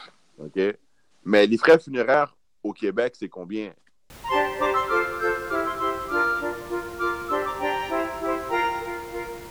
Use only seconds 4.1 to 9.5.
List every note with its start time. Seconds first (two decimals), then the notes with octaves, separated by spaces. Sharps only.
4.24 A#5
4.28 D4 G4 C5 A5 C6
4.59 D4 G4 C5 A#5 D6
4.73 C6 E6
4.89 F4 A4 C5 D6 F6
5.19 F4 A4 C5 E6 G6
5.49 E4 G4 C5 D6 F6
5.64 C6 E6
5.79 E4 G4 C5 C6 E6
6.09 D4 F4 A#4 D6 F6
6.39 D4 F4 A#4
6.69 F4 A#4
6.99 F4 A#4 D6 F6
7.29 D4 G4 C5 C6 E6
7.44 A#5 D6
7.59 D4 G4 C5 G5 A#5
7.89 E4 G4 C5
8.20 E4 G4 C5
8.49 F4 A#4 G5 A#5
8.79 F4 A#4
9.10 F4 A#4